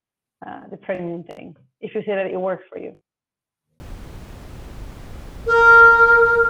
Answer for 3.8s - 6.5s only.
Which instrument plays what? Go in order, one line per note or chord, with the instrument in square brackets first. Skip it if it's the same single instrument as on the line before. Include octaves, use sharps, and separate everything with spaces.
[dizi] A#4